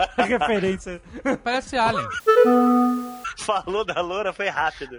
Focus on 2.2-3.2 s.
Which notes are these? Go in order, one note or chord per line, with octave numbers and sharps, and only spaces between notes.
A4
B4
B3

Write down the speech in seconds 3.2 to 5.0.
Falou da loura, foi rápido.